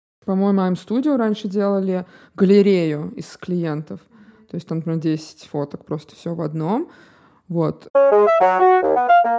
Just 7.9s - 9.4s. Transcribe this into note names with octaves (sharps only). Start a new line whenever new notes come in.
C#4
G#3
E5
F#3
F#4
D#2
B3
F5
A#3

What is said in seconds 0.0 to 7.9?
По-моему, Studio раньше делали галерею из клиентов. То есть там, например, 10 фоток, просто все в одном. Вот.